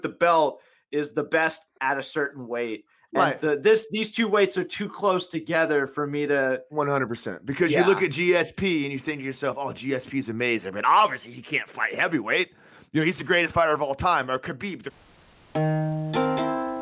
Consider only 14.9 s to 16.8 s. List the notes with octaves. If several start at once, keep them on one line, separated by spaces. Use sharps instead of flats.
D#3
C4 A#4 F5 A5
E4 C5 A5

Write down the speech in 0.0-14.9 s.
the belt is the best at a certain weight. Right. the, this these two weights are too close together for me to. one hundred percent. Because Yeah. you look at GSP and you think to yourself, "Oh, GSP is amazing," but obviously he can't fight heavyweight. You know, he's the greatest fighter of all time, or Khabib, the